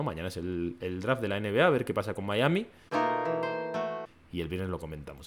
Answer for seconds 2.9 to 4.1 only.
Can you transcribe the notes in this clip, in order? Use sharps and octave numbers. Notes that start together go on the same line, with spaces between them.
B2 A3 A#3 D#4 F4 A#4
E3
C5
A3 F#4